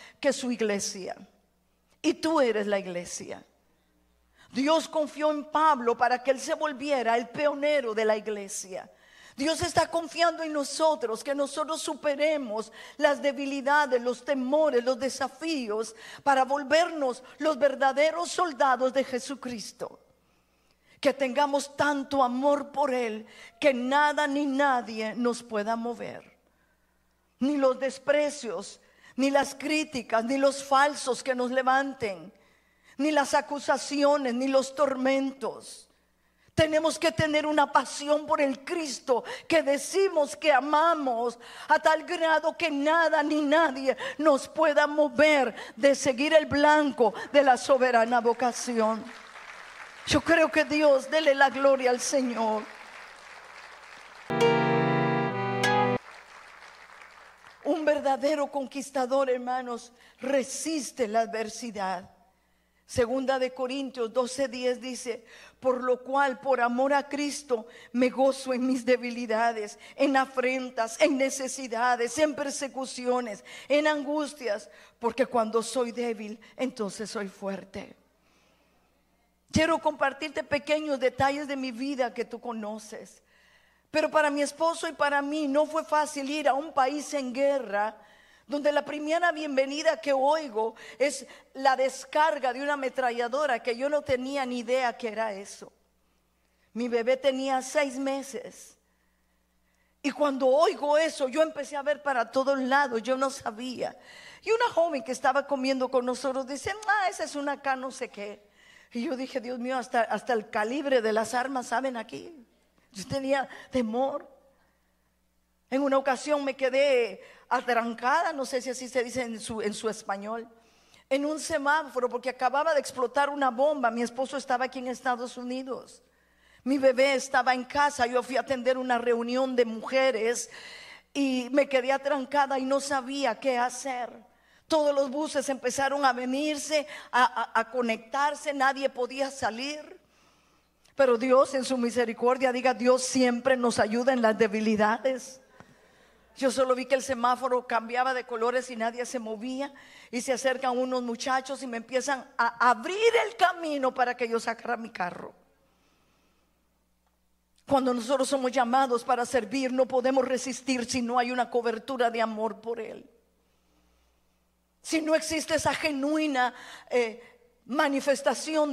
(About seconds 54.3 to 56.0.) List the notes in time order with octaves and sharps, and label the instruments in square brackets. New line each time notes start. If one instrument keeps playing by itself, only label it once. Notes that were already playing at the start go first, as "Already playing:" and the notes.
Already playing: [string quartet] C#3 E3 A#3 E4 G4
[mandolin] A#4
[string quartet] B2 G3 B3 G4 B4
[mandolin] G#4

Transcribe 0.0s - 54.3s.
que su iglesia. Y tú eres la iglesia. Dios confió en Pablo para que él se volviera el pionero de la iglesia. Dios está confiando en nosotros, que nosotros superemos las debilidades, los temores, los desafíos, para volvernos los verdaderos soldados de Jesucristo. Que tengamos tanto amor por Él que nada ni nadie nos pueda mover. Ni los desprecios, ni las críticas, ni los falsos que nos levanten ni las acusaciones, ni los tormentos. Tenemos que tener una pasión por el Cristo que decimos que amamos a tal grado que nada ni nadie nos pueda mover de seguir el blanco de la soberana vocación. Yo creo que Dios, dele la gloria al Señor.